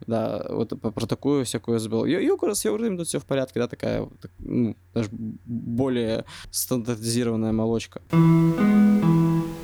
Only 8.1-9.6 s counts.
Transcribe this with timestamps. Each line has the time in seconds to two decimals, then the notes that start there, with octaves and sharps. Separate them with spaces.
8.13 E3
8.58 G#3 B3
9.02 E3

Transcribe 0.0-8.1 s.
Да, вот про такую всякую я забыл. Йогурт с йогуртом тут все в порядке, да, такая, ну, даже более стандартизированная молочка.